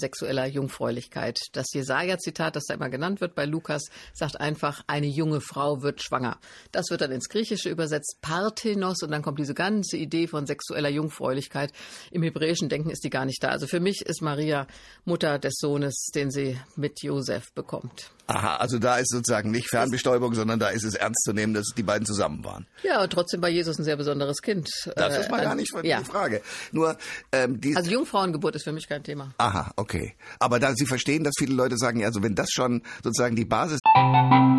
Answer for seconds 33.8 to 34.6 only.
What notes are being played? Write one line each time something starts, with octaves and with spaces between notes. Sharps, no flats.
A5
C3 G5 B5
F#5 A5
C4 G5 B5